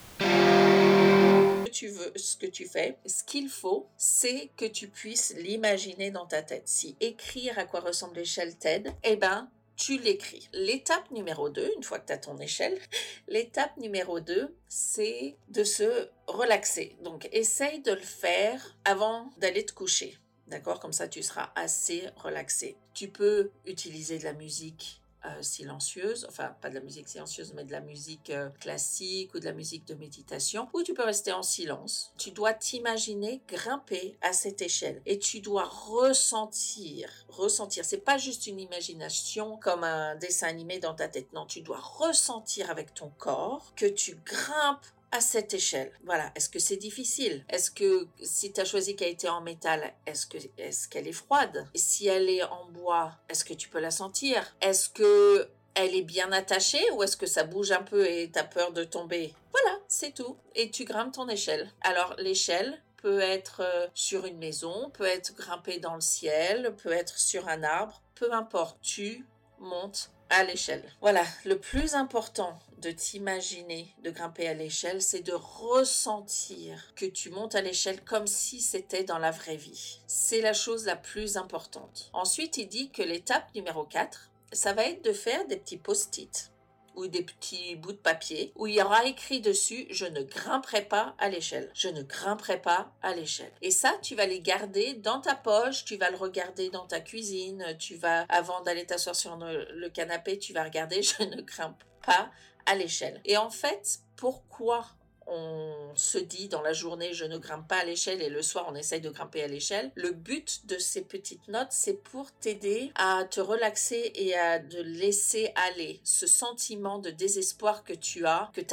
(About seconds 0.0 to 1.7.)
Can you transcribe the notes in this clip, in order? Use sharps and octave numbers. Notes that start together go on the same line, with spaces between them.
G3 F4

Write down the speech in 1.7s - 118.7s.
tu veux, ce que tu fais, ce qu'il faut, c'est que tu puisses l'imaginer dans ta tête. Si écrire à quoi ressemble l'échelle t'aide, eh ben tu l'écris. L'étape numéro 2, une fois que tu as ton échelle, l'étape numéro 2, c'est de se relaxer. Donc, essaye de le faire avant d'aller te coucher. D'accord? Comme ça, tu seras assez relaxé. Tu peux utiliser de la musique euh, silencieuse, enfin pas de la musique silencieuse, mais de la musique euh, classique ou de la musique de méditation, ou tu peux rester en silence. Tu dois t'imaginer grimper à cette échelle et tu dois ressentir, ressentir. C'est pas juste une imagination comme un dessin animé dans ta tête. Non, tu dois ressentir avec ton corps que tu grimpes à cette échelle. Voilà. Est-ce que c'est difficile? Est-ce que si tu as choisi qu'elle était en métal, est-ce que est-ce qu'elle est froide? Et si elle est en bois, est-ce que tu peux la sentir? Est-ce que elle est bien attachée ou est-ce que ça bouge un peu et t'as peur de tomber? Voilà, c'est tout. Et tu grimpes ton échelle. Alors l'échelle peut être euh, sur une maison, peut être grimpée dans le ciel, peut être sur un arbre, peu importe. Tu montes à l'échelle. Voilà, le plus important de t'imaginer de grimper à l'échelle, c'est de ressentir que tu montes à l'échelle comme si c'était dans la vraie vie. C'est la chose la plus importante. Ensuite, il dit que l'étape numéro 4, ça va être de faire des petits post-it ou des petits bouts de papier où il y aura écrit dessus je ne grimperai pas à l'échelle. Je ne grimperai pas à l'échelle. Et ça, tu vas les garder dans ta poche, tu vas le regarder dans ta cuisine, tu vas, avant d'aller t'asseoir sur le canapé, tu vas regarder je ne grimpe pas à l'échelle. Et en fait, pourquoi? On se dit dans la journée je ne grimpe pas à l'échelle et le soir on essaye de grimper à l'échelle. Le but de ces petites notes, c'est pour t'aider à te relaxer et à de laisser aller ce sentiment de désespoir que tu as, que tu